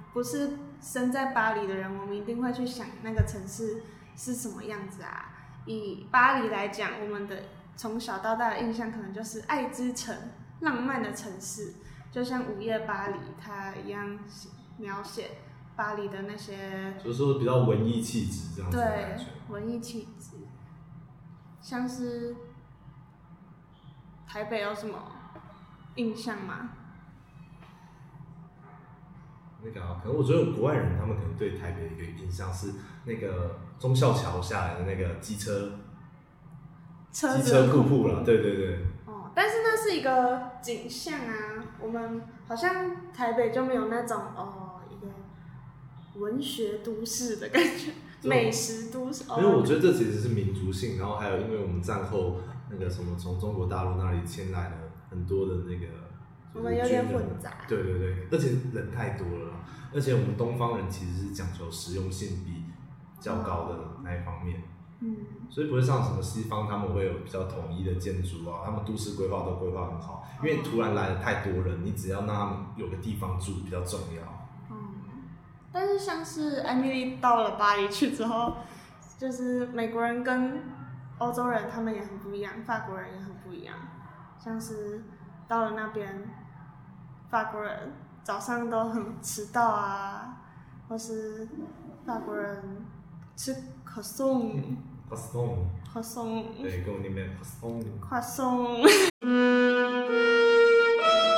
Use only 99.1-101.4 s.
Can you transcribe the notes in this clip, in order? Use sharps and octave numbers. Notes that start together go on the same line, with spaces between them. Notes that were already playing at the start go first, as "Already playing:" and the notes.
B3
A#4
E5